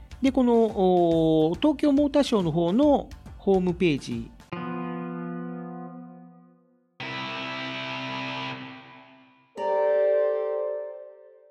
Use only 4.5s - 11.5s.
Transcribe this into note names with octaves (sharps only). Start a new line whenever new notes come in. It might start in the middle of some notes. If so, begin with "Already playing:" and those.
F3 B3
C3 E4
G4 A4 C5 D5 A#5